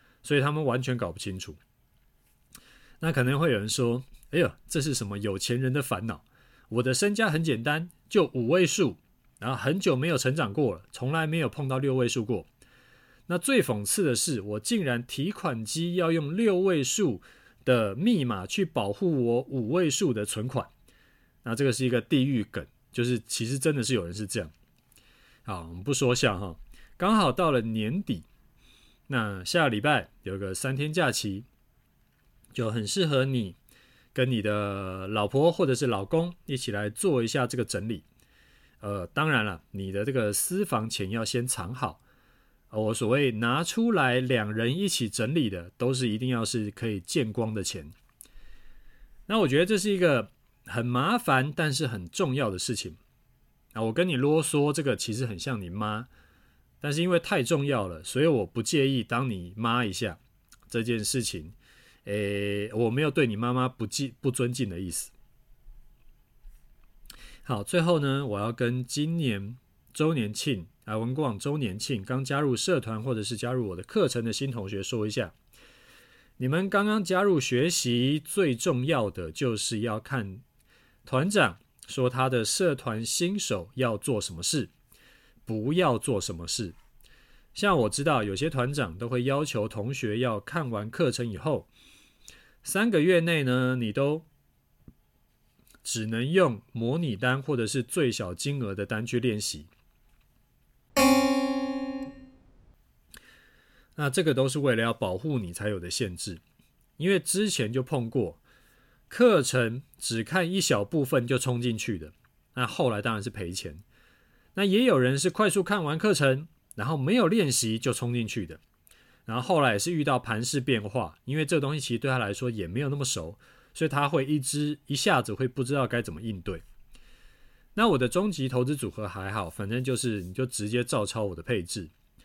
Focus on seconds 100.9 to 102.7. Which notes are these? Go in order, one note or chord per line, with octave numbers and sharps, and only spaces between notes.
C4 C#4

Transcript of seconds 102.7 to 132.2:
那这个都是为了要保护你才有的限制，因为之前就碰过课程只看一小部分就冲进去的，那后来当然是赔钱。那也有人是快速看完课程，然后没有练习就冲进去的，然后后来也是遇到盘势变化，因为这东西其实对他来说也没有那么熟，所以他会一直一下子会不知道该怎么应对。那我的终极投资组合还好，反正就是你就直接照抄我的配置，